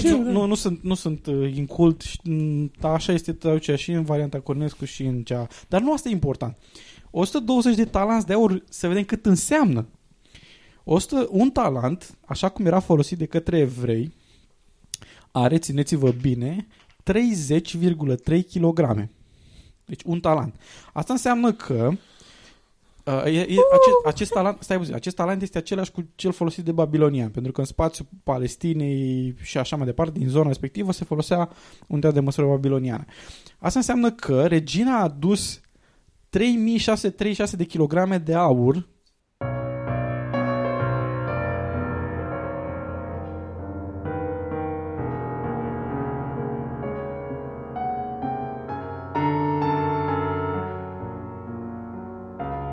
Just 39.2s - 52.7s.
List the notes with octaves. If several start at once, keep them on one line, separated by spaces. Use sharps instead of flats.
B1 C#5
B1 D5
B2 C#5
C5
B1
F1 D5
E2
F1 C5
C#5
C5
F1
D#3
G2
D#3 B4
D#3
E1
D#2
C#3
D#2
G#3 C#5
C3
G#3 F#5
C3 G5
F#2 G#5
D3 A#5
F#2 A5
F#2 G#5
F#3
A#1
A#2
F#3
C#2 F5